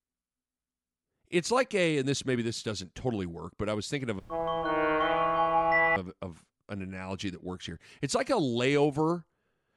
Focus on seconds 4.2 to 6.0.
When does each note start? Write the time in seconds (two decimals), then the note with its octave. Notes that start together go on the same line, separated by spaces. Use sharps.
4.30 E3 C#6
4.47 C#6
4.65 D#3 F#6
4.83 F#6
5.01 E3 C#6
5.18 C#6
5.36 G#5
5.54 G#5
5.72 B6